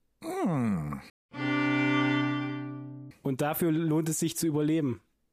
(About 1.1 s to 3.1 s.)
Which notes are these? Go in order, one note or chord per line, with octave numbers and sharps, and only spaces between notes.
C3 D4 G4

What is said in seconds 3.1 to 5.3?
Und dafür lohnt es sich zu überleben.